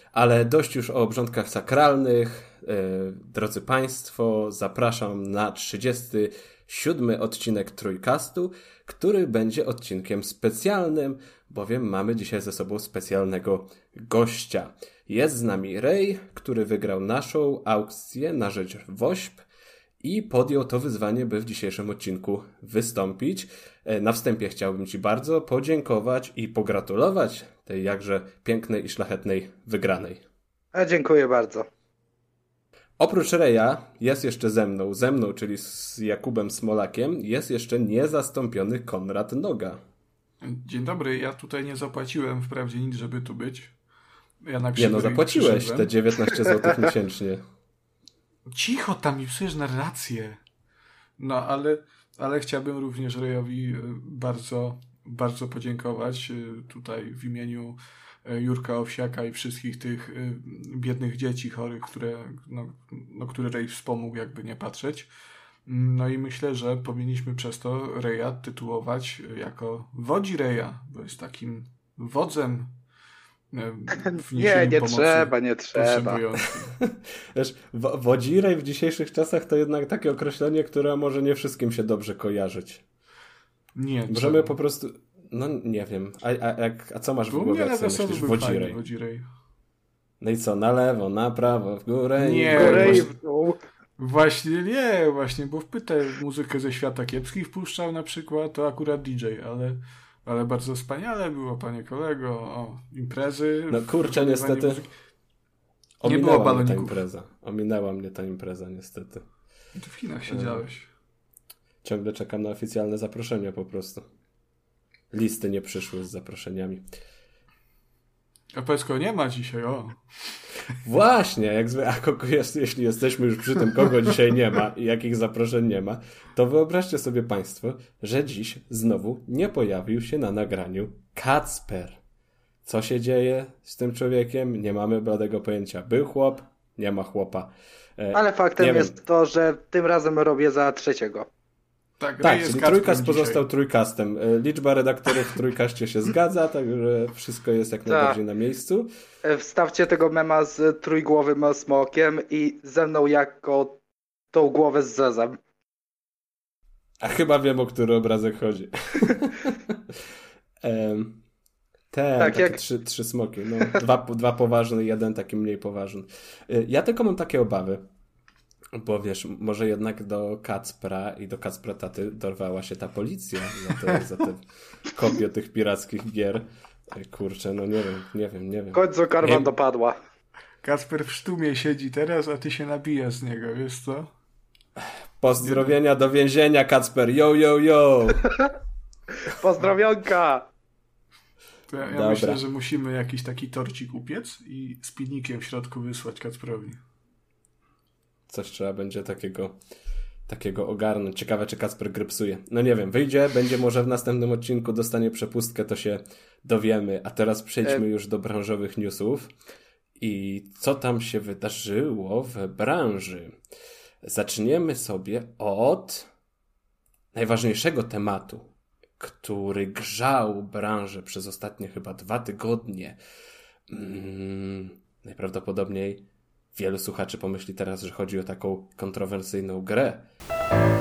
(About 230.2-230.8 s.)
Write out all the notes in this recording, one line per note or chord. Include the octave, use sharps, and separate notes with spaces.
E5
E5
A1 A2 E3 D5